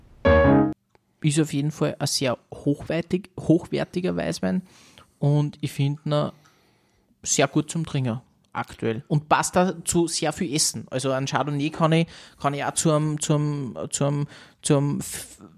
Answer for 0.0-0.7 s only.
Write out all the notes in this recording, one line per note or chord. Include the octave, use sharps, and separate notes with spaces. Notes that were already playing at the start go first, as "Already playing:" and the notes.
D#2 C#5
C#3 G#3 D#4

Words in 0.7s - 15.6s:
ist auf jeden Fall ein sehr hochwertig, hochwertiger Weißwein und ich finde ihn sehr gut zum Trinken aktuell und passt da zu sehr viel Essen. Also ein Chardonnay kann ich, kann ich auch zu einem, zu einem, zu einem, zu einem f-